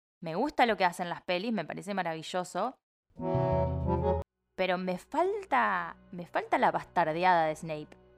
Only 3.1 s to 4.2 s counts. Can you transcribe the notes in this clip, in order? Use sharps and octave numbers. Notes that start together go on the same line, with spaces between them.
E3 F#3 B3
C3
E2
C3
E2 F3 G3
F3 F#3 G#3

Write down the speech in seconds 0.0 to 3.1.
Me gusta lo que hacen las pelis, me parece maravilloso.